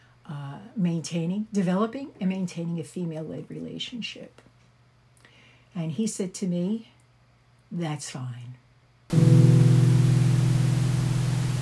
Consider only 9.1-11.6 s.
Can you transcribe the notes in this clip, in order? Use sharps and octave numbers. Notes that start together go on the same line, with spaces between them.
B2 D3 E3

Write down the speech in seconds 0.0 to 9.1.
uh, maintaining, developing, and maintaining a female led relationship. And he said to me, That's fine